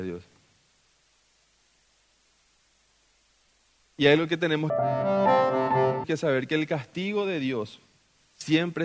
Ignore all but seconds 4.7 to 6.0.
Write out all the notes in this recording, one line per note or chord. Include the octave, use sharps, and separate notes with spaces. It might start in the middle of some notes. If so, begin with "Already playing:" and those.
Already playing: D5 E5
C3 F5
G3
C4 A5
C3
C3 A5